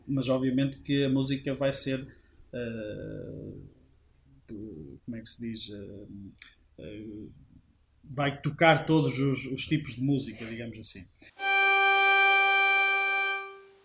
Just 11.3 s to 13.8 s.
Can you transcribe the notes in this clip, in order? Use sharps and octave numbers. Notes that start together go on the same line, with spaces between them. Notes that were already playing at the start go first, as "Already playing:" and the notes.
G4 G5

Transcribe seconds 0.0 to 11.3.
Mas obviamente que a música vai ser, uh, como é que se diz, uh, uh, vai tocar todos os, os tipos de música, digamos assim.